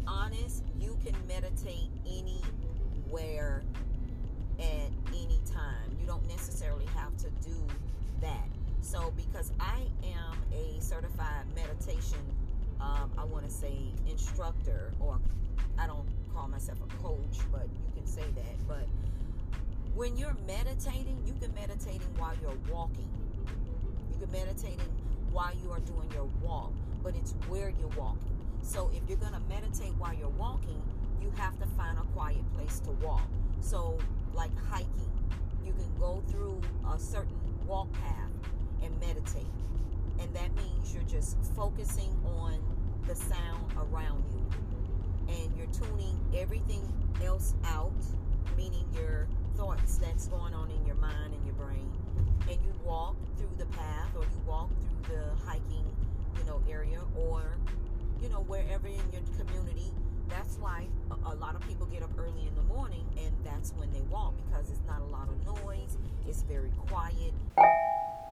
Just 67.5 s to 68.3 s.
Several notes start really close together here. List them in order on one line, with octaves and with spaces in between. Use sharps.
G5 G#5 E5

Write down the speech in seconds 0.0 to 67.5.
honest you can meditate anywhere at any time you don't necessarily have to do that so, because I am a certified meditation, um, I want to say instructor, or I don't call myself a coach, but you can say that. But when you're meditating, you can meditating while you're walking. You can meditating while you are doing your walk, but it's where you're walking. So if you're going to meditate while you're walking, you have to find a quiet place to walk. So like hiking, you can go through a certain walk path and meditate. And that means you're just focusing on the sound around you. And you're tuning everything else out, meaning your thoughts that's going on in your mind and your brain. And you walk through the path or you walk through the hiking, you know, area or, you know, wherever in your community that's why a, lot of people get up early in the morning and that's when they walk because it's not a lot of noise, it's very quiet.